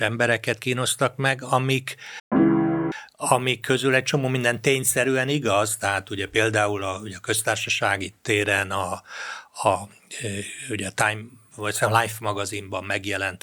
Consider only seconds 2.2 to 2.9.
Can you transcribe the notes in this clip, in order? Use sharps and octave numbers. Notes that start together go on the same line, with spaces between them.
C#2 C#3 E3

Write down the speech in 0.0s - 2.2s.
embereket kínoztak meg, amik,